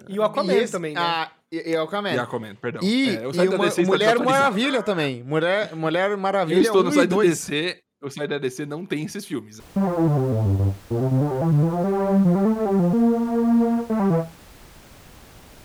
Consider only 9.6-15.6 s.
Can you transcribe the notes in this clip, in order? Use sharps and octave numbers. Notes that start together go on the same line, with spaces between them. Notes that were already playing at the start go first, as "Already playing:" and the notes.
G3
F3
E3
D3
C3
A2
G2
G2
A#2
C3
C3
D3
C3
E3
D3
E3
F3
G3
F3
G3
A3
A3
G3
F3
A#3
A3
G3
E3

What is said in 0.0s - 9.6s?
E o Aquaman E esse- também, né? Ah, e, e o Aquaman. E Aquaman, perdão. E, É, o e uma, DC Mulher. Maravilha também. Mulher, Mulher Eu Maravilha estou 1 no site 2. DC, o site da DC não tem esses filmes.